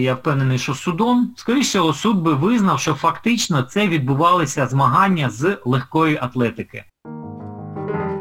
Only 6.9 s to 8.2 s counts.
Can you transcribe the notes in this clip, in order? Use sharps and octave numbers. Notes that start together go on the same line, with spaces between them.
D#3 A#3
G#2
G#2
D#3
D#3 G3
G#3
F2
G3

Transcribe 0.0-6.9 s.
я впевнений, що судом, скоріше всього, суд би визнав, що фактично це відбувалися змагання з легкої атлетики.